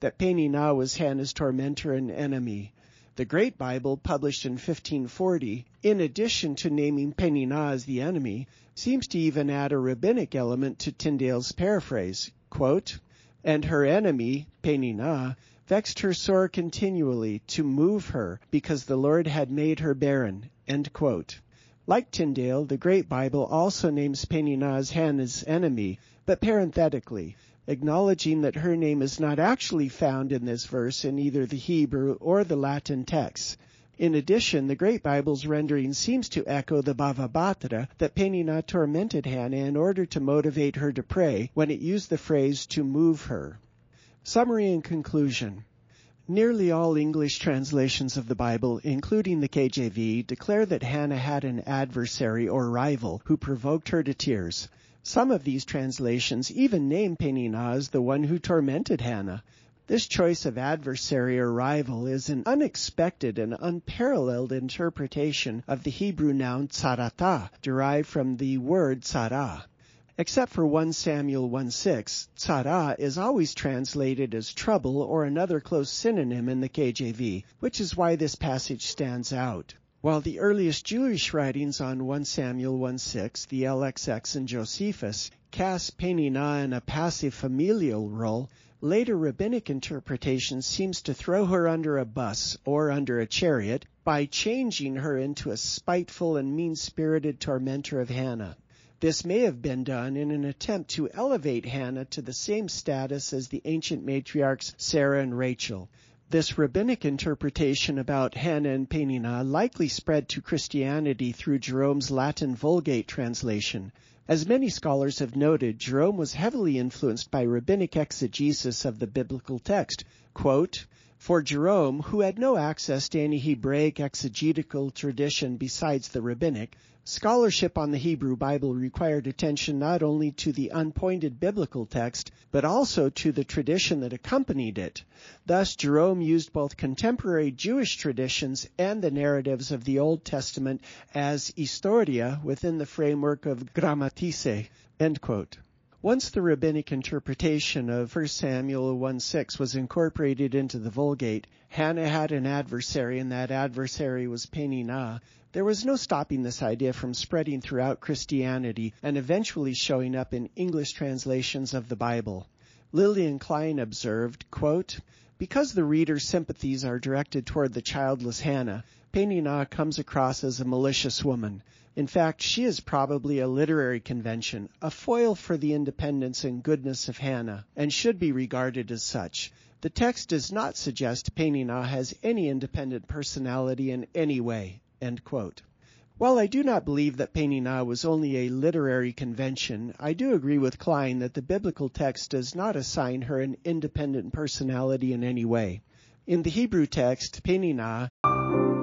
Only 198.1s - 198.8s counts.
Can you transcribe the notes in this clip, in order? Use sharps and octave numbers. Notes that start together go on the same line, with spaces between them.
C2 D6
C3 G3 D4 F4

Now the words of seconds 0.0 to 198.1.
that Peninnah was Hannah's tormentor and enemy. The Great Bible, published in 1540, in addition to naming Peninnah as the enemy, seems to even add a rabbinic element to Tyndale's paraphrase. Quote, and her enemy, Peninnah, vexed her sore continually to move her, because the Lord had made her barren. Like Tyndale, the Great Bible also names Peninnah as Hannah's enemy, but parenthetically, acknowledging that her name is not actually found in this verse in either the Hebrew or the Latin texts. In addition, the Great Bible's rendering seems to echo the Bava Batra that Peninnah tormented Hannah in order to motivate her to pray when it used the phrase to move her. Summary and conclusion. Nearly all English translations of the Bible, including the KJV, declare that Hannah had an adversary or rival who provoked her to tears. Some of these translations even name Peninnah as the one who tormented Hannah. This choice of adversary or rival is an unexpected and unparalleled interpretation of the Hebrew noun tsarata, derived from the word tsara. Except for 1 Samuel 1:6, tsara is always translated as trouble or another close synonym in the KJV, which is why this passage stands out. While the earliest Jewish writings on 1 Samuel 1:6, the LXX and Josephus, cast Peninnah in a passive familial role, later rabbinic interpretation seems to throw her under a bus or under a chariot by changing her into a spiteful and mean-spirited tormentor of Hannah. This may have been done in an attempt to elevate Hannah to the same status as the ancient matriarchs Sarah and Rachel. This rabbinic interpretation about Hannah and Peninnah likely spread to Christianity through Jerome's Latin Vulgate translation. As many scholars have noted, Jerome was heavily influenced by rabbinic exegesis of the biblical text. Quote, for Jerome, who had no access to any Hebraic exegetical tradition besides the rabbinic, scholarship on the Hebrew Bible required attention not only to the unpointed biblical text, but also to the tradition that accompanied it. Thus, Jerome used both contemporary Jewish traditions and the narratives of the Old Testament as historia within the framework of grammatice. Once the rabbinic interpretation of 1 Samuel 1:6 was incorporated into the Vulgate, Hannah had an adversary and that adversary was Peninnah. There was no stopping this idea from spreading throughout Christianity and eventually showing up in English translations of the Bible. Lillian Klein observed, quote, because the reader's sympathies are directed toward the childless Hannah, Peninnah uh, comes across as a malicious woman. In fact, she is probably a literary convention, a foil for the independence and goodness of Hannah, and should be regarded as such. The text does not suggest Peninnah has any independent personality in any way. While I do not believe that Peninnah was only a literary convention, I do agree with Klein that the biblical text does not assign her an independent personality in any way. In the Hebrew text, Peninnah